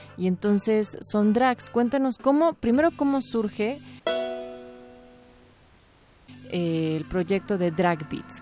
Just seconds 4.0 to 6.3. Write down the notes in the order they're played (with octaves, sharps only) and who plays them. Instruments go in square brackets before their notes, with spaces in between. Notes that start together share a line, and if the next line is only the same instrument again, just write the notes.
[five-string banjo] B3 F#4 E5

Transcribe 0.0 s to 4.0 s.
y entonces son drags. Cuéntanos cómo, primero cómo surge